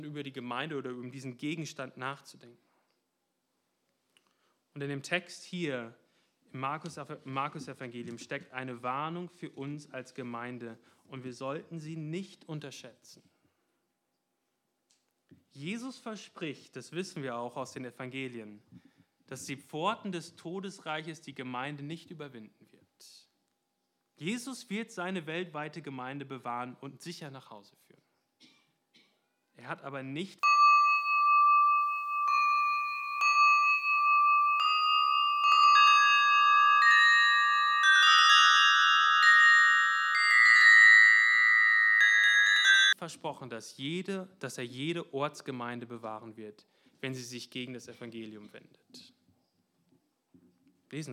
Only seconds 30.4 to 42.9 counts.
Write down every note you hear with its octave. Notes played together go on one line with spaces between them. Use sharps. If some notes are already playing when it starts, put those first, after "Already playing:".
D6
C#6
D6
D#6
D6
D#6
D6
G#6
G#6
A#6
A6
G6
F#6
D#6
E6
F#6
G#6
A#6
C7
B6
A#6
A6
A#6
G#6
G#6
A6
G#6
G6
G#6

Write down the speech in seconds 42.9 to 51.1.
versprochen, dass, jede, dass er jede Ortsgemeinde bewahren wird wenn sie sich gegen das Evangelium wendet. Lesen